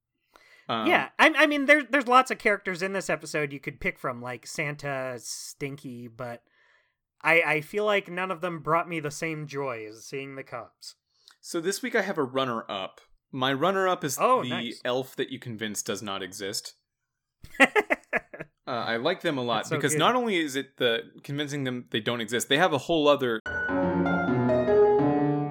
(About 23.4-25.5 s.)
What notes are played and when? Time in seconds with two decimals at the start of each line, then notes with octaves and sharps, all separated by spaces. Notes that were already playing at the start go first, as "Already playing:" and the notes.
23.46 F#6
23.69 F#2
23.83 F3
24.06 F5
24.28 B2
24.49 D#5
24.67 G#4
24.99 D3